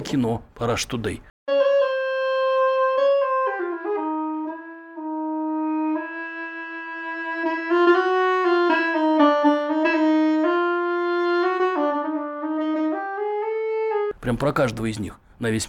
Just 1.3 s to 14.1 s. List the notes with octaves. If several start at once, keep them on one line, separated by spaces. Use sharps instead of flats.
C#5
C5
C#5
C5
C#5
C5
G4
F4
E4
G#4
D#4
E4
D#4
E4
E4
F4
F4
F#4
F4
E4
D#4
D4
D4
D#4
E4
D#4
F4
F#4
F#4
D4
D4
D#4
D4
D#4
D#4
D#4
G4
G#4
A4
G#4